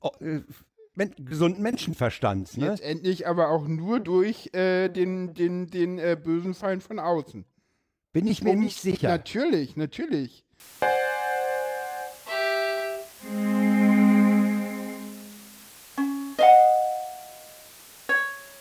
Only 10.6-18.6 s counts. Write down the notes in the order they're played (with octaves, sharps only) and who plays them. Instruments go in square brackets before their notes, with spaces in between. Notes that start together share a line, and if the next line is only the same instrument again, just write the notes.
[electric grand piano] C5 D5 F#5 G#5
[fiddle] G4 E5
[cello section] G#3 C4
[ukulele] C#4
D#5 F5 F#5
C#5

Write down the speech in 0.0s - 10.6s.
äh, men gesunden Menschenverstands. Ne? Letztendlich aber auch nur durch äh, den, den, den äh, bösen Feind von außen. Bin ich mir Um- nicht sicher. Natürlich, natürlich.